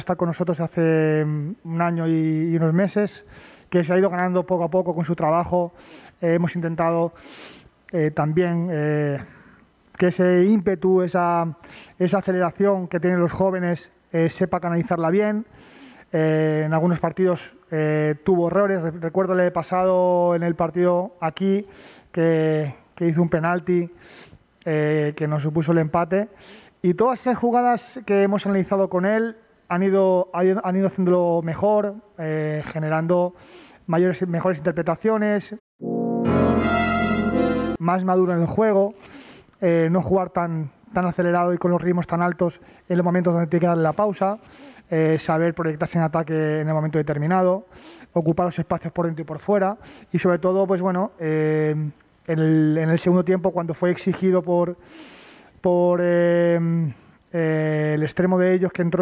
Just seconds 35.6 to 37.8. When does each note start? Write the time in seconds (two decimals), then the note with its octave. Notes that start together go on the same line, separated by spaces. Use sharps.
35.82 C#3 F3 A#3
36.25 F1 G#3 A3 C#4
36.60 D#4 E5 F5
36.98 F3 G#3 A#3
37.33 E3 C4 F4